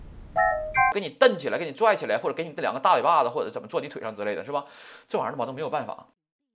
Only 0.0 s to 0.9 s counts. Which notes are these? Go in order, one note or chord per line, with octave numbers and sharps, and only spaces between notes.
E5 F#5 G#5 E6 A6 A#6
D#5
F#5 G5 C6 G6 C7 D7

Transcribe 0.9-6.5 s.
给你蹬起来，给你拽起来，或者给你两个大嘴巴子，或者怎么坐你腿上之类的是吧？这玩意儿吧都没有办法。